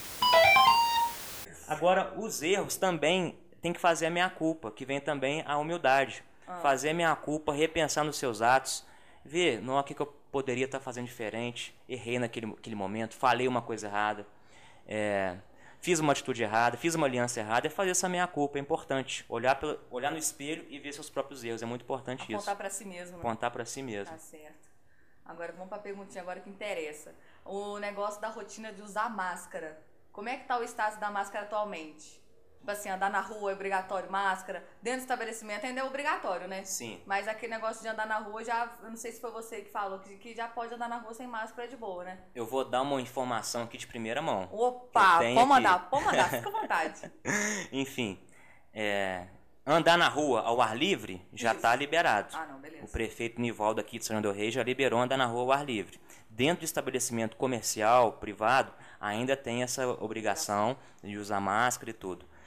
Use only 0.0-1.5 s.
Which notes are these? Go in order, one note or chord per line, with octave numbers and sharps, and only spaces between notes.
B5
E5
G5
C6
A#5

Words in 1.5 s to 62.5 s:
Agora, os erros também tem que fazer a minha culpa, que vem também a humildade. Ah. Fazer a minha culpa, repensar nos seus atos, ver não, o que, que eu poderia estar fazendo diferente, errei naquele, naquele momento, falei uma coisa errada, é, fiz uma atitude errada, fiz uma aliança errada, é fazer essa minha culpa, é importante. Olhar, pelo, olhar no espelho e ver seus próprios erros, é muito importante isso. Apontar pra si mesmo, né? Apontar pra si mesmo. Tá certo. Agora vamos pra perguntinha agora que interessa. O negócio da rotina de usar máscara. Como é que tá o status da máscara atualmente? Tipo assim, andar na rua é obrigatório máscara. Dentro do estabelecimento ainda é obrigatório, né? Sim. Mas aquele negócio de andar na rua já. Eu não sei se foi você que falou, que, que já pode andar na rua sem máscara de boa, né? Eu vou dar uma informação aqui de primeira mão. Opa! Pode mandar, pode mandar, fica à vontade. Enfim, é, Andar na rua ao ar livre já está liberado. Ah, não, beleza. O prefeito Nivaldo aqui de São João del Rei já liberou andar na rua ao ar livre. Dentro do estabelecimento comercial, privado, ainda tem essa obrigação de usar máscara e tudo.